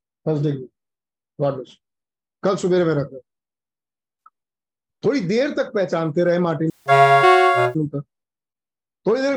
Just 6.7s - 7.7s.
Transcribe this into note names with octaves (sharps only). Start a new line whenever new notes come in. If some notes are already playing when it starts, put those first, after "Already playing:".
C#3 C#5 F5
F#4
B2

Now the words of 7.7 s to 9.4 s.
लूथर। थोड़ी देर